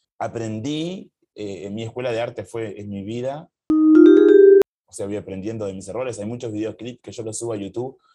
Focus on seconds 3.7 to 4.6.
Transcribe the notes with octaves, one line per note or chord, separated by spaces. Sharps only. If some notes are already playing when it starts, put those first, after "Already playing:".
Already playing: D#4
F4
G4
G#4
G4